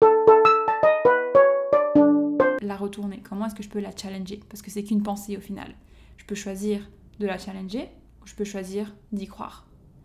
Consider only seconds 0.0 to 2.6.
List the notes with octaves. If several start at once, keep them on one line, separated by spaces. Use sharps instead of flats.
A4
A4
E6
A5
D#5
B4
C#5
D5
D4
C5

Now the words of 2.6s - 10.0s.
la retourner? Comment est-ce que je peux la challenger? Parce que c'est qu'une pensée au final. Je peux choisir de la challenger ou je peux choisir d'y croire